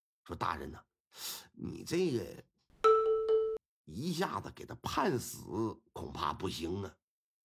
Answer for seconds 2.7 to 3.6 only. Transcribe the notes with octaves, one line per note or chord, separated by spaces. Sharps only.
A4 E6
A4
A4